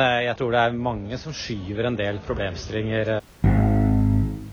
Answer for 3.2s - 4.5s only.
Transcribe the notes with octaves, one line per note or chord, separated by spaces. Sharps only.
G#1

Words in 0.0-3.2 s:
jeg tror det er mange som skyver en del problemstillinger